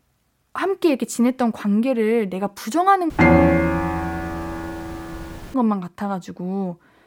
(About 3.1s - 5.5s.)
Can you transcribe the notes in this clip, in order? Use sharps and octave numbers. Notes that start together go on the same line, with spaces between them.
E2 F3 C#4 G#5 C7